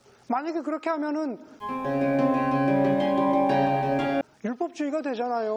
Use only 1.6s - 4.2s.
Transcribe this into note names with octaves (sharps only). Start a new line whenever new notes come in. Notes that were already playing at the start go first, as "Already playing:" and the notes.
Already playing: G#3 G#5 C6
C4
C#3
G#3
C4
C#3
C#3
G3
G3
C#4 G#5 C6
G3
G3
C#3 G5 A#5
C#3
C#3
C#3 F5 G#5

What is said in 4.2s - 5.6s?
율법주의가 되잖아요.